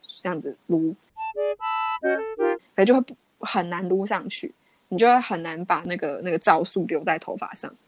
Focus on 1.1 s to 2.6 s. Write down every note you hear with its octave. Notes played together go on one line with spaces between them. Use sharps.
A5
G#4 D5
A5 B5 E6
C#4 F#4 D#5 G6
A4
D#4 F4 G4 A#4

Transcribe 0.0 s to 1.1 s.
这样子撸，